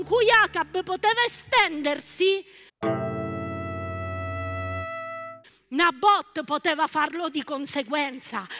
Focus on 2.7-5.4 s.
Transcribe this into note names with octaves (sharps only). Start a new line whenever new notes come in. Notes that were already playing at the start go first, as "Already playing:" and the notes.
F#2 A2 C3 E5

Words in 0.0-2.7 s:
cui Acab poteva estendersi,